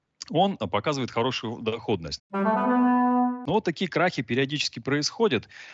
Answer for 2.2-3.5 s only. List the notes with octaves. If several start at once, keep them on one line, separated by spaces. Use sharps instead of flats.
G3
A3
B3
B3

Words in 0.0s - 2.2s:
он показывает хорошую доходность.